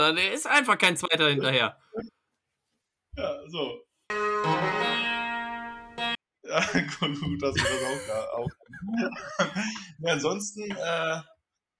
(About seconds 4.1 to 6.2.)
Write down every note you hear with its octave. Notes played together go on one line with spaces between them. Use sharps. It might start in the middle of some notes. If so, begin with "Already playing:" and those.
Already playing: G#3
D#3
F3
F#3
G#3
A#3
A#3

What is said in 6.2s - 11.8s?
Ja, gut, dass ich das auch auch. ja, ansonsten, äh,